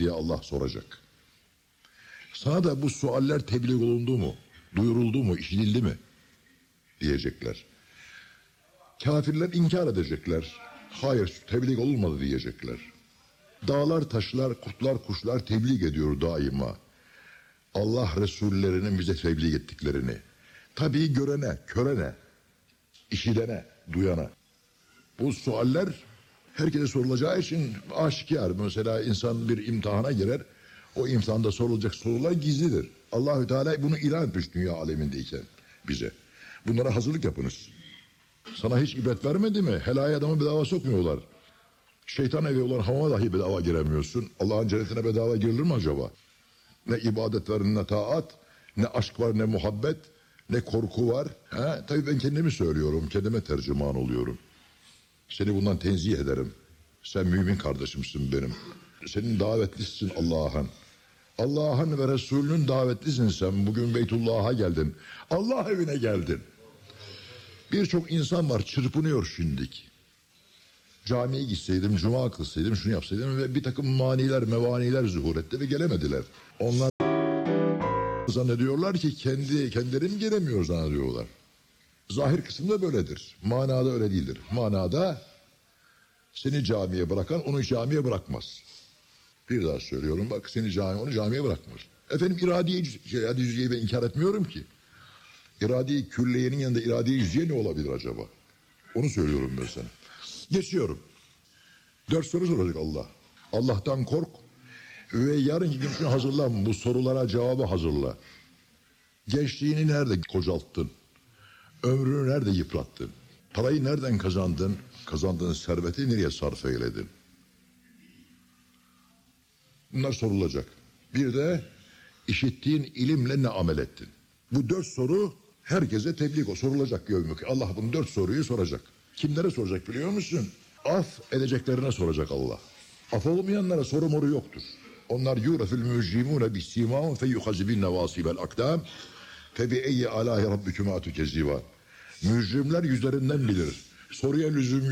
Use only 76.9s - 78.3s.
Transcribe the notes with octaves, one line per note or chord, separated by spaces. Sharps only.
D#3 C#4 E4 F#4 G4
E3 G3 B3 D4
A1 A#4 C5 B5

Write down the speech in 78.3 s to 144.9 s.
zannediyorlar ki kendi kendileri mi gelemiyor zannediyorlar. Zahir kısımda böyledir. Manada öyle değildir. Manada seni camiye bırakan onu camiye bırakmaz. Bir daha söylüyorum bak seni cami onu camiye bırakmaz. Efendim iradiye iradi yüzgeyi ben inkar etmiyorum ki. İradi külliyenin yanında iradi yüzeye ne olabilir acaba? Onu söylüyorum ben sana. Geçiyorum. Dört soru soracak Allah. Allah'tan kork ve yarın gün için hazırlan. Bu sorulara cevabı hazırla. Gençliğini nerede kocalttın? Ömrünü nerede yıprattın? Parayı nereden kazandın? Kazandığın serveti nereye sarf eyledin? Bunlar sorulacak. Bir de işittiğin ilimle ne amel ettin? Bu dört soru herkese tebliğ o sorulacak yevmük. Allah bunu dört soruyu soracak. Kimlere soracak biliyor musun? Af edeceklerine soracak Allah. Af olmayanlara soru moru yoktur. Onlar yurafil mücrimune bisimâhum fe yuhazibin nevasibel akdam fe bi eyyi alâhi rabbikümâ tükezzivan. Mücrimler yüzlerinden bilir. Soruya lüzum